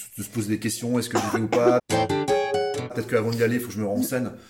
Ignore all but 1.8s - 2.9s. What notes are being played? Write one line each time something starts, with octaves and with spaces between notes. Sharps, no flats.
E2 A2 D#4 C5 D5 G5
D3 D4 G4
G#4 C#5 G5
F#5
B2 D3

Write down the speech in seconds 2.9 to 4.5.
Peut-être qu'avant d'y aller, il faut que je me renseigne.